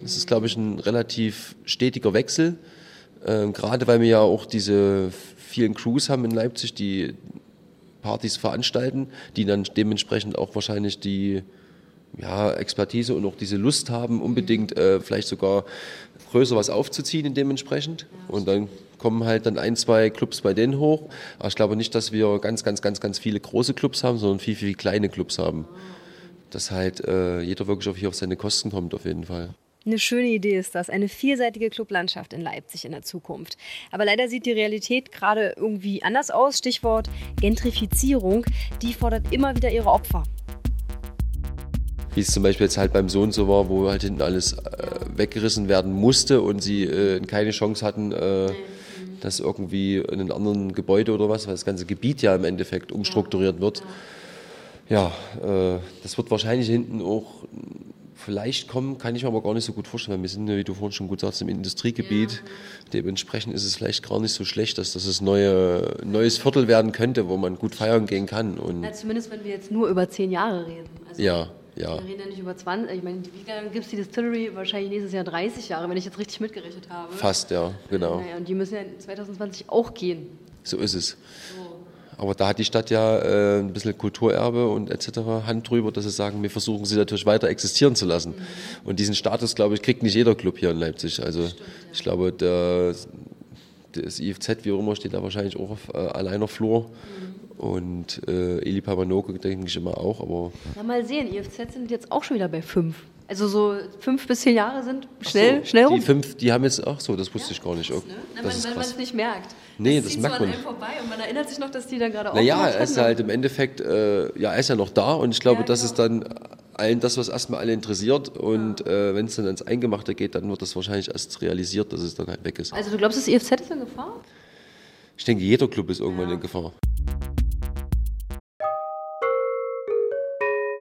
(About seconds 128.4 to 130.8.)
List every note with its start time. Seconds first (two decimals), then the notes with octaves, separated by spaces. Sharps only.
128.60 D#5 G5 D#6
129.22 A#4 C5 C#6 E6 C7
129.88 G#4 A#4
130.12 C#5
130.41 G#4 C#5 B5 A#6 D#7